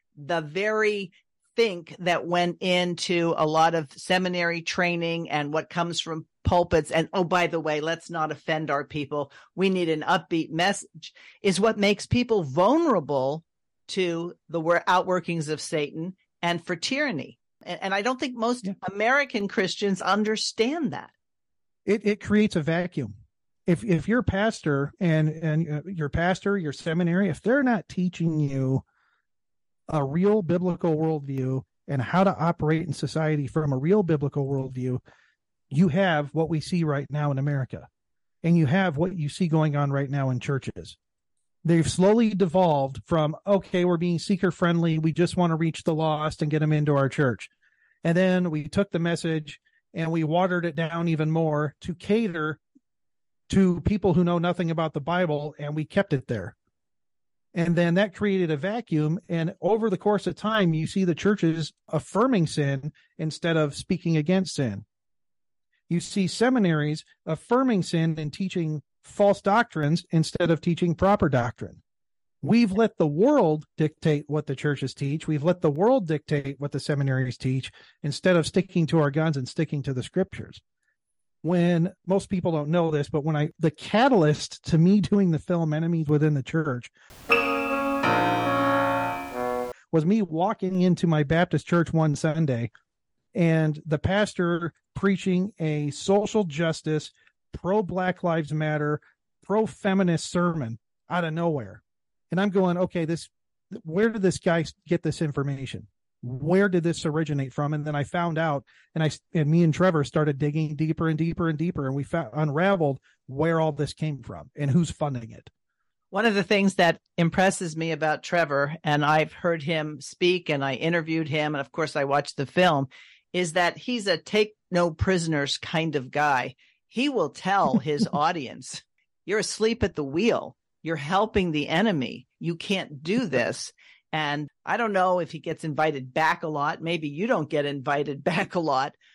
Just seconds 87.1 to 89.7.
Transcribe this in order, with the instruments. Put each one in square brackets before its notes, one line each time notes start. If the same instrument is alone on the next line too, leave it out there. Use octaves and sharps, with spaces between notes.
[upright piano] A#3 D#6 E7 [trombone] C#4
[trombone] C#4
[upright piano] A#1 [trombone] G#2
[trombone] C#4
B2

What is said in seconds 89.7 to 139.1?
was me walking into my Baptist church one Sunday and the pastor preaching a social justice, pro Black Lives Matter, pro feminist sermon out of nowhere. And I'm going, okay, this, where did this guy get this information? Where did this originate from? And then I found out and I, and me and Trevor started digging deeper and deeper and deeper and we found, unraveled where all this came from and who's funding it. One of the things that impresses me about Trevor, and I've heard him speak and I interviewed him, and of course I watched the film, is that he's a take no prisoners kind of guy. He will tell his audience, you're asleep at the wheel. You're helping the enemy. You can't do this. And I don't know if he gets invited back a lot. Maybe you don't get invited back a lot,